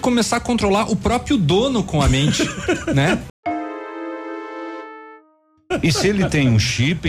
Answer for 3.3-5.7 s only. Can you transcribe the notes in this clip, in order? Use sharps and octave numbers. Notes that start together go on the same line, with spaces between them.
D#4 E4 G#4 A4 C5 F5